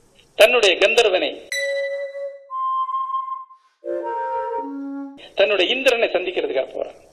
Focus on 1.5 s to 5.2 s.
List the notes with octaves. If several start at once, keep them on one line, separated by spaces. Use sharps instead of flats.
C#5 B6
C6
F4 A#4 C5 D5
A4 A#4 C5 A#5
C#4